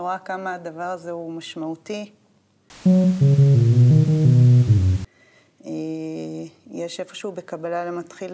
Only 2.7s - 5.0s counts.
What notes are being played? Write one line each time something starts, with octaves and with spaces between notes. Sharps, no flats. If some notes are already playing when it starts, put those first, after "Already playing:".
F#3
C#3
C#3
A#2
B2
D#3
D#3
B2
G#2
F#2